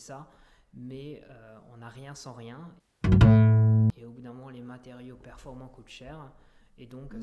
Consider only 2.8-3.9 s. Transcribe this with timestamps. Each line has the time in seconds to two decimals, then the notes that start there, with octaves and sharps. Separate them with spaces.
3.04 F#2
3.12 G#2
3.21 A2